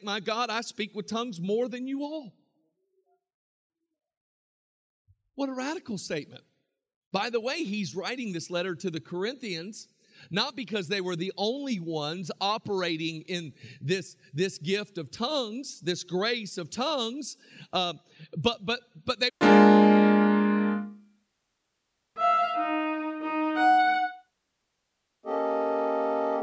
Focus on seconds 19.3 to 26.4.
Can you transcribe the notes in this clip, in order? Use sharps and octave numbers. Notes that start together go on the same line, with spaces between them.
G#3 A#3 D4 F4
E5 F5
D#4
D#4
F#5
A#3 C#4 G4 A4 D#5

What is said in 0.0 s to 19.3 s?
my God I speak with tongues more than you all. What a radical statement. By the way, he's writing this letter to the Corinthians not because they were the only ones operating in this, this gift of tongues, this grace of tongues, uh, but, but, but they